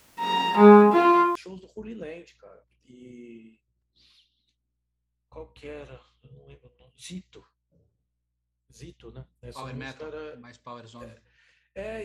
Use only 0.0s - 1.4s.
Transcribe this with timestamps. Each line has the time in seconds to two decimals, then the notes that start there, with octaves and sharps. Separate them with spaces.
0.20 A#5
0.57 G#3
0.92 F4